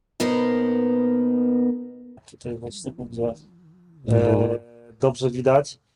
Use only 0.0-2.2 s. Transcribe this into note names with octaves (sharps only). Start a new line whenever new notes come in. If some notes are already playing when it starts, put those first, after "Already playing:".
B2 A#3 B3 D#4 A#4 C5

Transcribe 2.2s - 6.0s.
Tutaj właśnie będzie No. e, dobrze widać.